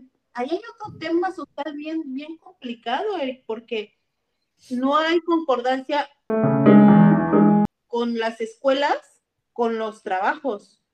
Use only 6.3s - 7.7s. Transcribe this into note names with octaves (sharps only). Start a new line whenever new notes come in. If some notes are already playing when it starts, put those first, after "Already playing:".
Already playing: A3
C#3
G#3
E2
E3
G#3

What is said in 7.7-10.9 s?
con las escuelas, con los trabajos.